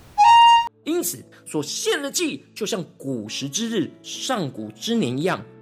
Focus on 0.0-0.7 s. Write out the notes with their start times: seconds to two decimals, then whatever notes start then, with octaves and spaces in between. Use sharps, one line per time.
0.18 G#5
0.24 A#5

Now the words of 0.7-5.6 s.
因此所献的祭就像古时之日、上古之年一样。